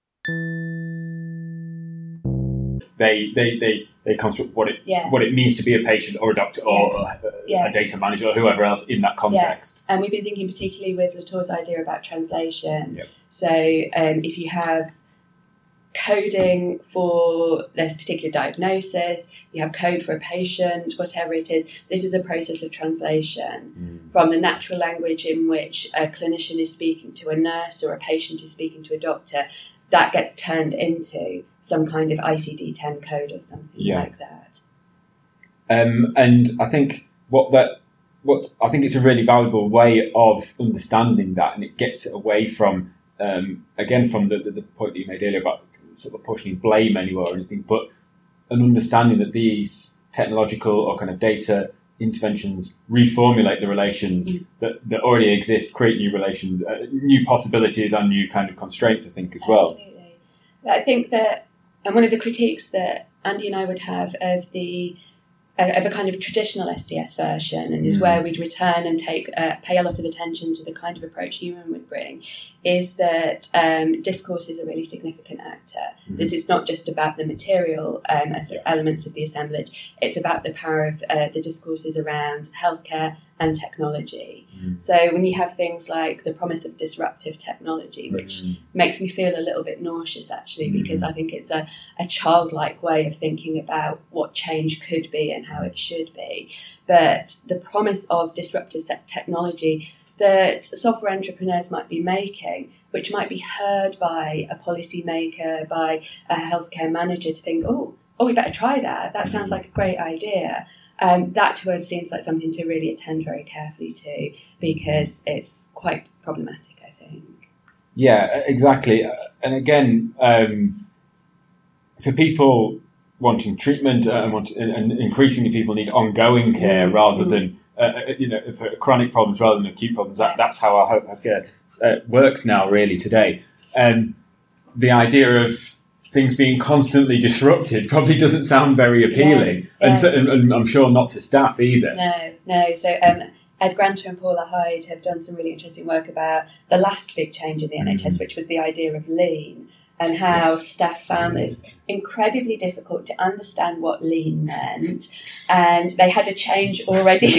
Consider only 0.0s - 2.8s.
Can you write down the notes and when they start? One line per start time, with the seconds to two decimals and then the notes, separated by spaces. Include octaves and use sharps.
0.25 E3 A6
2.25 C2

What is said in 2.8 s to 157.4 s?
They, they, they, they construct what it yeah. what it means to be a patient or a doctor or yes. a, yes. a, data manager or whoever else in that context. Yeah. And we've been thinking particularly with Latour's idea about translation. Yep. So um, if you have coding for a particular diagnosis, you have code for a patient, whatever it is. This is a process of translation mm. from the natural language in which a clinician is speaking to a nurse or a patient is speaking to a doctor. That gets turned into some kind of ICD 10 code or something yeah. like that. Um, and I think what that what's I think it's a really valuable way of understanding that, and it gets it away from um, again from the, the, the, point that you made earlier about sort of pushing blame anywhere or anything, but an understanding that these technological or kind of data interventions reformulate the relations mm. that, that already exist, create new relations, uh, new possibilities, and new kind of constraints. I think as well. Absolutely. I think that, and one of the critiques that Andy and I would have of the of a kind of traditional STS version, and is mm. where we'd return and take uh, pay a lot of attention to the kind of approach Ewan would bring, is that um, discourse is a really significant actor. Mm. This is not just about the material um, elements of the assemblage; it's about the power of uh, the discourses around healthcare and technology. Mm. So when you have things like the promise of disruptive technology, which mm. makes me feel a little bit nauseous actually, mm. because I think it's a, a childlike way of thinking about what change could be and how it should be. But the promise of disruptive technology that software entrepreneurs might be making, which might be heard by a policymaker, by a healthcare manager to think, oh, oh, we better try that. That sounds like a great idea. Um, that to us seems like something to really attend very carefully to because it's quite problematic, I think. Yeah, exactly. And again, um, for people wanting treatment uh, and, want, and increasingly people need ongoing care mm. rather mm. than uh, uh, you know for chronic problems rather than acute problems. That, that's how our Hope Healthcare uh, works now, really today. Um, the idea of things being constantly disrupted probably doesn't sound very appealing, yes, and, yes. So, and, and, I'm sure not to staff either. No, no. So um, Ed Granter and Paula Hyde have done some really interesting work about the last big change in the NHS, mm-hmm. which was the idea of lean and how yes. staff found this incredibly difficult to understand what lean meant. And they had a change already.